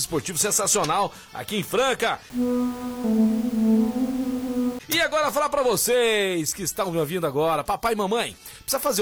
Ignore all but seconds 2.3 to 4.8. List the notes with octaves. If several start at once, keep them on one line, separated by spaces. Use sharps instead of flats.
B3
A3
A3
B3
B3
A3
B3
B3
C4
C4
B3
C4
B3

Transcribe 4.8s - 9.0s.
E agora falar pra vocês que estão me ouvindo agora, papai e mamãe, precisa fazer